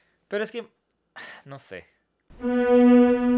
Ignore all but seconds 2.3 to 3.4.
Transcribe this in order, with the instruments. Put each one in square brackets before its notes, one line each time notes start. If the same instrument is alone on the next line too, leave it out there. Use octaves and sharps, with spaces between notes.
[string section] B3